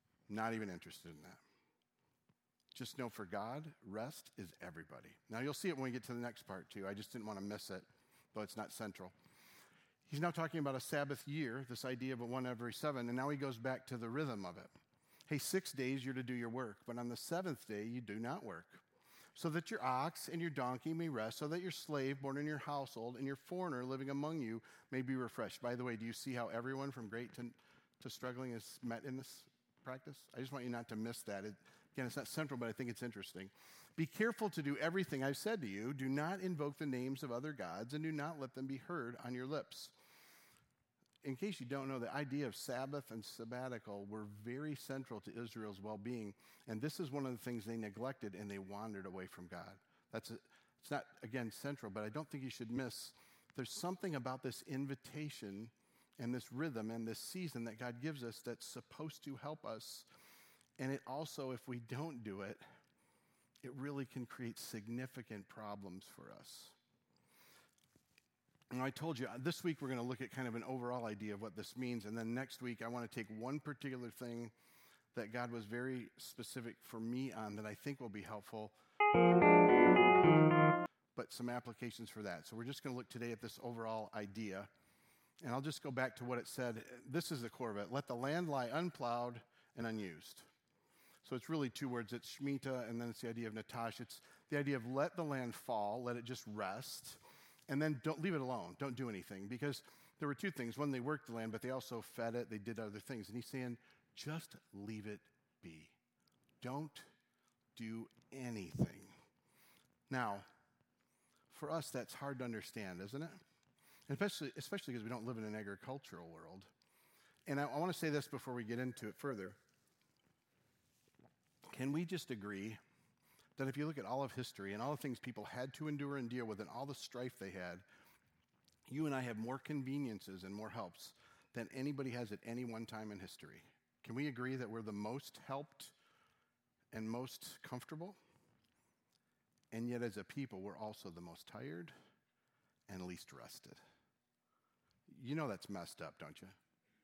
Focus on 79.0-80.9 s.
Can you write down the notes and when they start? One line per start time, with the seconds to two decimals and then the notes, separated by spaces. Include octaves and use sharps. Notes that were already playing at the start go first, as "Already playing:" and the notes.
Already playing: G#4
79.14 F3 A#3 A#4
79.31 F#4
79.42 G#3 D4 G#4
79.69 B3 F#4
79.77 F4
79.86 F#3 F#4
79.96 F#3 F#4 G#4
80.15 F#4
80.23 D#3 F3 F4
80.51 F4
80.59 D#4